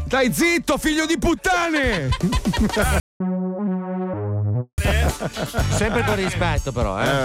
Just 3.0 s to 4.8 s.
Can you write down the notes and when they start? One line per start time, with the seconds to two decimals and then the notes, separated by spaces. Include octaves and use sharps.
3.20 F#3
3.59 G#3
3.67 F#3
4.13 G#2
4.55 B2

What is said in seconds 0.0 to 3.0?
Dai zitto, figlio di puttane!